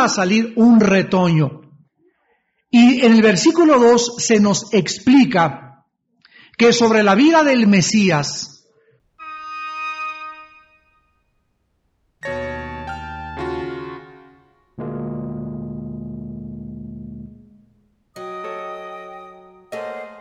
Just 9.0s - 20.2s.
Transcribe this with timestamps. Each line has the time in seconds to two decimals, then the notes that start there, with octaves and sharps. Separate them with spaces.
9.20 D#4 D#6
12.23 D#2 B2 C#5 A5 A#6
12.87 G5 F6
13.37 C#3 F4 F#4
14.78 D2 A#2 G#3 A#3
18.16 F#3 D#5 G5 D#6
18.44 A4 C#5
19.72 A3 A#3 G#4 A4 C5 C#5 D#5 F#5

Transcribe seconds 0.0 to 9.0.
a salir un retoño. Y en el versículo 2 se nos explica que sobre la vida del Mesías